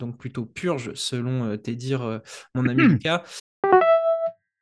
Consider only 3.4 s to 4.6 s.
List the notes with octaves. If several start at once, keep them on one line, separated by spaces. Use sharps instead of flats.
G4
F#4
E5